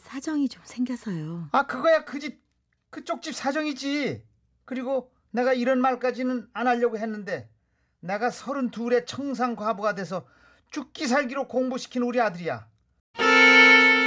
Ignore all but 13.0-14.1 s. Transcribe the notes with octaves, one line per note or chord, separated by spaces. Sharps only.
C4 A4 A#4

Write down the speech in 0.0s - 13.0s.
사정이 좀 생겨서요. 아 그거야 그집 그쪽 집 사정이지. 그리고 내가 이런 말까지는 안 하려고 했는데 내가 서른 둘에 청상 과부가 돼서 죽기 살기로 공부시킨 우리 아들이야.